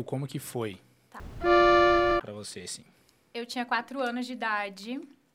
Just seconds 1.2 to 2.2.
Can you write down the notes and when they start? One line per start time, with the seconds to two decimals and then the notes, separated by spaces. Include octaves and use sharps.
1.43 F4 D5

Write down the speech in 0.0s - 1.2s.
Como que foi tá.